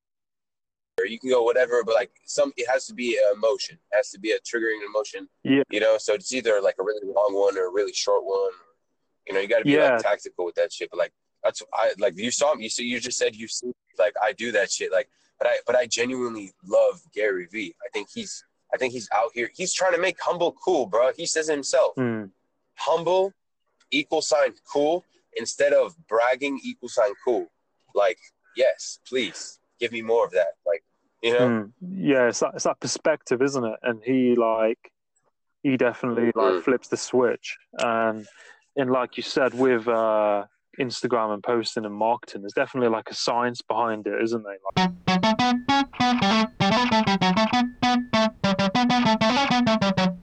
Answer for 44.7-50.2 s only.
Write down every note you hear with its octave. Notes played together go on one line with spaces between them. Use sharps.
F#3
F#3
A3
B3
C#4
B3
G3
A3
G3
A3
B3
A3
G3
F#3
A3
B3
B3
A3
G3
G3
B3
B3
A3
A3
B3
C#4
B3
A3
G3
F#3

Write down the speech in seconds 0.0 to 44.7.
or you can go whatever, but like some, it has to be an emotion, it has to be a triggering emotion, Yeah. you know. So it's either like a really long one or a really short one. You know, you got to be Yeah. like tactical with that shit. But like that's I like you saw me. You see, you just said you see like I do that shit. Like, but I but I genuinely love Gary Vee. I think he's I think he's out here. He's trying to make humble cool, bro. He says it himself. mm. humble equal sign cool instead of bragging equal sign cool like yes please give me more of that like you know Mm. Yeah, it's that, it's that perspective, isn't it? And he like he definitely like Mm. flips the switch. And and like you said, with uh, Instagram and posting and marketing, there's definitely like a science behind it, isn't there?